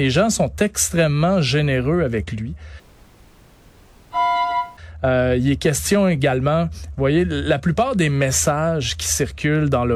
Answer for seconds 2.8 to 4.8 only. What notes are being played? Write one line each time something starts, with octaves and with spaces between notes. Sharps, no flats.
F5 B5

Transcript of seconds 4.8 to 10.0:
Euh, il est question également, vous voyez, la plupart des messages qui circulent dans le